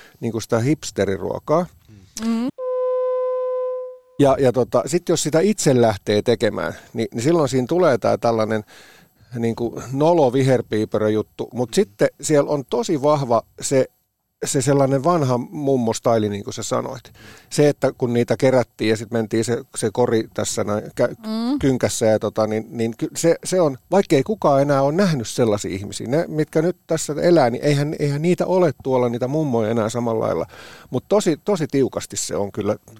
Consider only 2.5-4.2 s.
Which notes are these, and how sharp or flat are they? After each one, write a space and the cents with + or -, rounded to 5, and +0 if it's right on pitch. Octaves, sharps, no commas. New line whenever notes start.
B4 +45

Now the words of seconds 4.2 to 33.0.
Ja, ja tota, sitten jos sitä itse lähtee tekemään, niin, niin silloin siinä tulee tämä tällainen niin kuin nolo viherpiiperö juttu, mutta sitten siellä on tosi vahva se, se sellainen vanha mummostaili, niin kuin sä sanoit. Se, että kun niitä kerättiin ja sitten mentiin se, se kori tässä näin, kä- Mm. kynkässä, ja tota, niin, niin se, se on, vaikka ei kukaan enää ole nähnyt sellaisia ihmisiä, ne, mitkä nyt tässä elää, niin eihän, eihän niitä ole tuolla niitä mummoja enää samalla lailla. Mutta tosi, tosi tiukasti se on kyllä